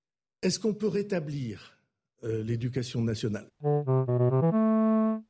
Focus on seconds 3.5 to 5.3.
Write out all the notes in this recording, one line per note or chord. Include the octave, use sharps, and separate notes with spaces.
D3
C3
B2
B2
C3
E3
A3